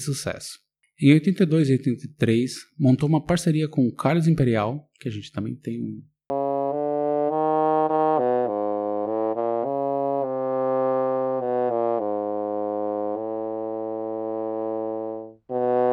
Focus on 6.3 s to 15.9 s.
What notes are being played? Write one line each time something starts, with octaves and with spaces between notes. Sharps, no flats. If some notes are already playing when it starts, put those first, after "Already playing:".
Already playing: C#3
D3
D#3
D#3
B2
G#2
A2
A#2
C#3
C3
B2
A#2
G#2
A2
B2